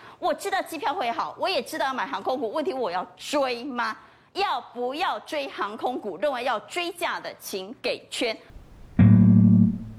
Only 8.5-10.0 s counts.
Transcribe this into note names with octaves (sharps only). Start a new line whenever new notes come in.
A2 F#3 A#3